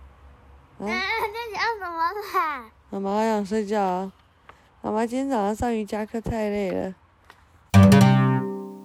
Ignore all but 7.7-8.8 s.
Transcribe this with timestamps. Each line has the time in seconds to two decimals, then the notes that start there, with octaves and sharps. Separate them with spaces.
7.74 G2
7.83 E2
7.92 C#3
8.01 C3